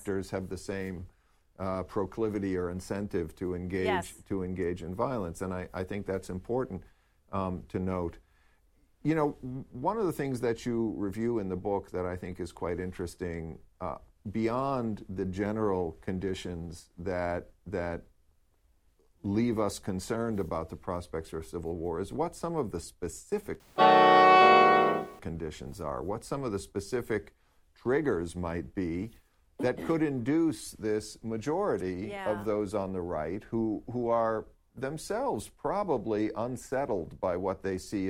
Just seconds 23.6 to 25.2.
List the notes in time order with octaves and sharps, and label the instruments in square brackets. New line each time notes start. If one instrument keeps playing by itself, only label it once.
[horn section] D#3 F#3 A3 F#4
G#2 E3 G3 A#3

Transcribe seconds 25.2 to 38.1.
conditions are, what some of the specific triggers might be that could induce this majority yeah. of those on the right who who are themselves probably unsettled by what they see